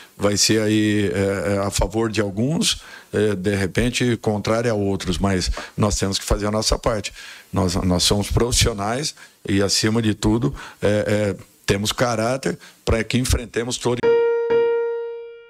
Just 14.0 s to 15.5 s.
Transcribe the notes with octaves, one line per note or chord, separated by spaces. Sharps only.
A#4
A#4